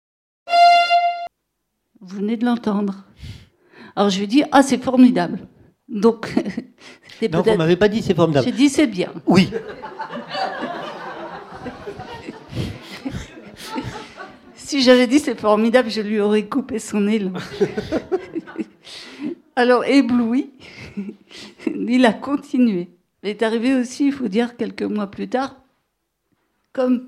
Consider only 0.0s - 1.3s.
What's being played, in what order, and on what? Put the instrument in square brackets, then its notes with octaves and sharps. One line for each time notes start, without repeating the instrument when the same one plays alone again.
[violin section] F5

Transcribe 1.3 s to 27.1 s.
Vous venez de l'entendre. Alors je lui dit, ah c'est formidable. Donc, vous peut-être... m'avez pas dit c'est formidable. J'ai dit, c'est bien. Oui. Si j'avais dit c'est formidable, je lui aurais coupé son élan. Alors, ébloui, il a continué. Il est arrivé aussi, il faut dire, quelques mois plus tard, comme